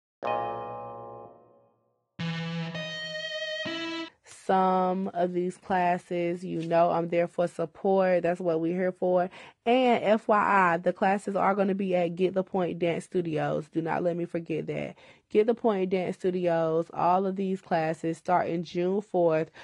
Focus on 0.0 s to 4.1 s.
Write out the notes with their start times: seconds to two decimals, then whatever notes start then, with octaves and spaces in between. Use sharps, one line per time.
0.23 B1 A#2 D#5
2.20 E3
2.75 D#5
3.67 E4